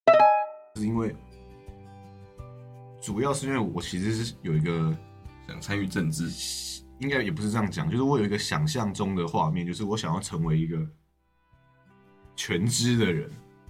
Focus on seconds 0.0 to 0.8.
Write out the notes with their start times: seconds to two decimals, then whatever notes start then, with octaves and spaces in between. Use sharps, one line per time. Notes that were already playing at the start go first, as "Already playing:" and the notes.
0.07 E5
0.13 D#5
0.19 G#5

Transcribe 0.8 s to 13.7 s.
是因为主要是因为我其实是有一个想参与政治，应该也不是这样讲，就是我有一个想象中的画面，就是我想要成为一个全知的人，